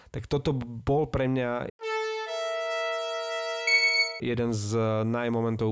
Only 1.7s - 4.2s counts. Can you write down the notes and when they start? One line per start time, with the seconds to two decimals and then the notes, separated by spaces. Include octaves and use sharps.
1.82 A4
2.28 A#4 E5
3.67 C#7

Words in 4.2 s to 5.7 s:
jeden z najmomentov